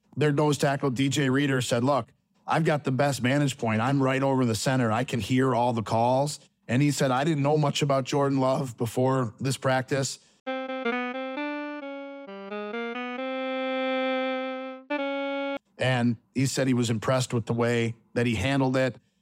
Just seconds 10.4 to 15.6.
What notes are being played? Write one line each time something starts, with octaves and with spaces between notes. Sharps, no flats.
C4
C4
A#3
B3
C4
D4
C#4
G3
G#3
A#3
B3
C4
D4
C#4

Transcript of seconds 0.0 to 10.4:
Their nose tackle DJ Reader said, "Look, I've got the best vantage point. I'm right over the center. I can hear all the calls. And he said, I didn't know much about Jordan Love before this practice.